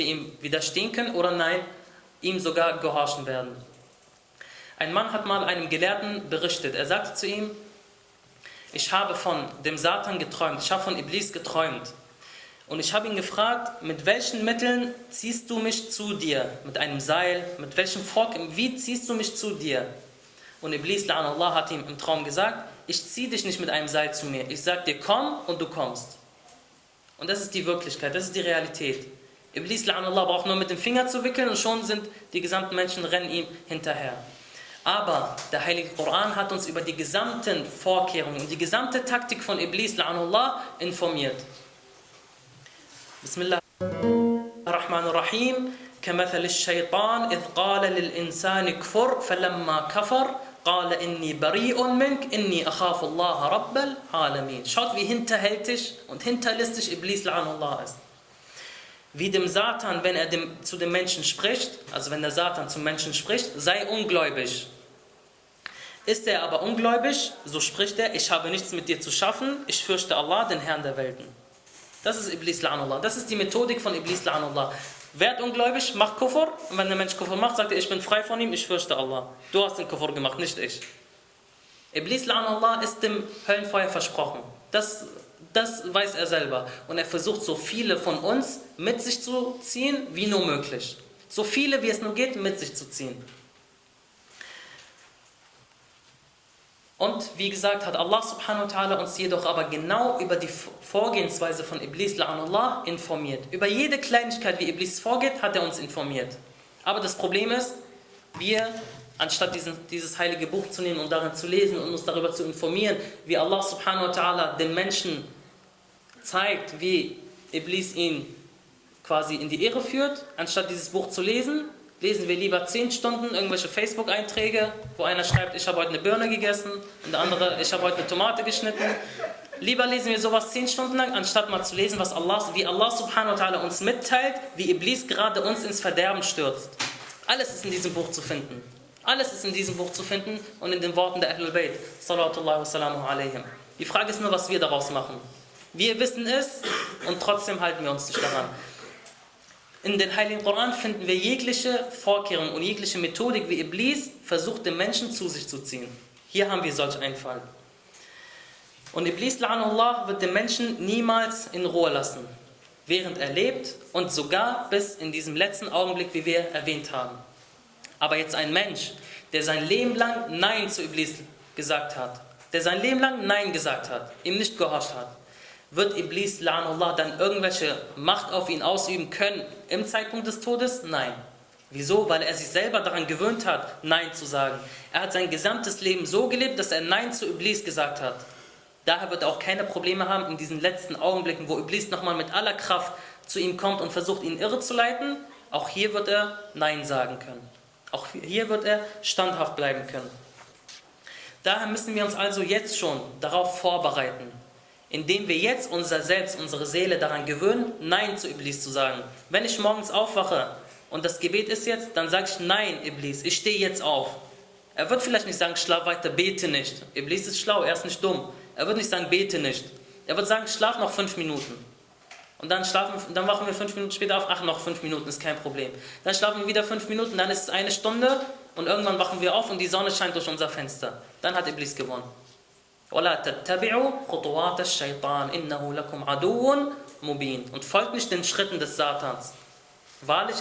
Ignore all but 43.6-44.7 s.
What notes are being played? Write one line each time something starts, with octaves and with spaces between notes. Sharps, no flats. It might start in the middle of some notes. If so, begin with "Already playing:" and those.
F#3
E3
A#3